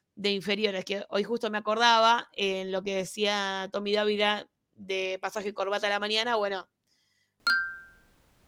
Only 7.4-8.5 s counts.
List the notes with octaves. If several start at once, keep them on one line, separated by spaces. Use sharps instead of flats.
F6 G6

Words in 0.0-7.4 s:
de inferiores, que hoy justo me acordaba en lo que decía Tommy Dávila de pasaje y corbata a la mañana, bueno,